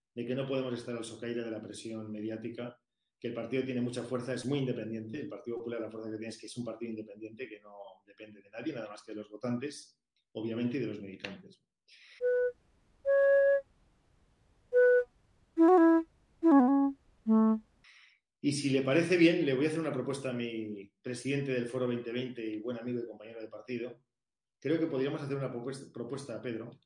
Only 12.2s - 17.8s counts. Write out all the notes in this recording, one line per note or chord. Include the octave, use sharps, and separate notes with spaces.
B4
C#5
B4
E4
F#4
E4
E4
C#4
B3
C#4
A3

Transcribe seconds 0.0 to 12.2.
de que no podemos estar al socaire de la presión mediática que el partido tiene mucha fuerza, es muy independiente. El Partido Popular, la fuerza que tiene es que es un partido independiente que no depende de nadie, nada más que de los votantes, obviamente, y de los militantes.